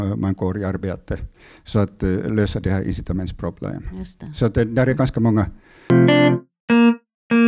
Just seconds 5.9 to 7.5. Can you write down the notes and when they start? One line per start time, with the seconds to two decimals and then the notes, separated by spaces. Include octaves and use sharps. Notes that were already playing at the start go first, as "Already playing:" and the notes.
Already playing: C3 F3 A3
6.08 D4
6.70 A#3
7.31 A#3